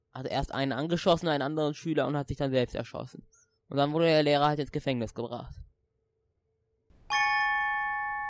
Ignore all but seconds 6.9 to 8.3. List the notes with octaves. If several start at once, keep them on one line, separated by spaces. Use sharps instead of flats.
G#5 C#6 A6 C#7